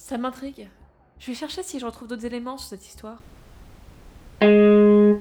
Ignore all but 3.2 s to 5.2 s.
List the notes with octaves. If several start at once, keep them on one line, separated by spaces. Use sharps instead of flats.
G#3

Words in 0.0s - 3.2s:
Ça m'intrigue. Je vais chercher si je retrouve d'autres éléments sur cette histoire.